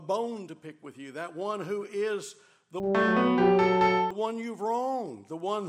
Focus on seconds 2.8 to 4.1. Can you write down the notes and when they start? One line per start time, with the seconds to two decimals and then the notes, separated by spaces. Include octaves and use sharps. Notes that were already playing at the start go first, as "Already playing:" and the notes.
Already playing: G3
2.95 A3
3.06 F#3
3.16 B3
3.38 F#3 G4
3.59 A4
3.81 A4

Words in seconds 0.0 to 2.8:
bone to pick with you, that one who is the